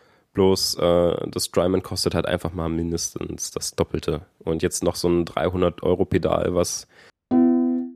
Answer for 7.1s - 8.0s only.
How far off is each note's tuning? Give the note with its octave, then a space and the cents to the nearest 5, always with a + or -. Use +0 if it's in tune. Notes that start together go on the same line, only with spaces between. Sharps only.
B3 +40 E4 +35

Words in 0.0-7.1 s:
Bloß äh, das Strymon kostet halt einfach mal mindestens das Doppelte. Und jetzt noch so ein 300-Euro-Pedal, was